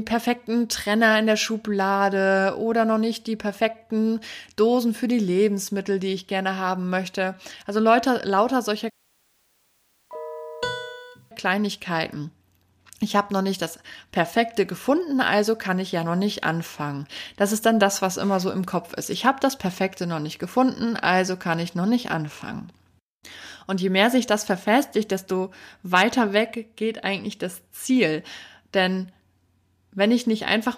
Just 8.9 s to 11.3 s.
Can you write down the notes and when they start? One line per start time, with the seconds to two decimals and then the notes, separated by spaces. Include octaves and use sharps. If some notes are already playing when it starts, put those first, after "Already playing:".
10.11 A#4 D#5 B5
10.63 B4